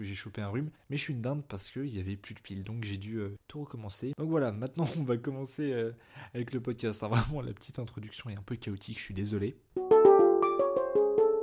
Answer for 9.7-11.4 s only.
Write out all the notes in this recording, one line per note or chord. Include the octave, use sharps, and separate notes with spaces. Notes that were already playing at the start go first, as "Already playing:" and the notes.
F#4
A4
G4
F4
D6
C#5
C5
G#4
A4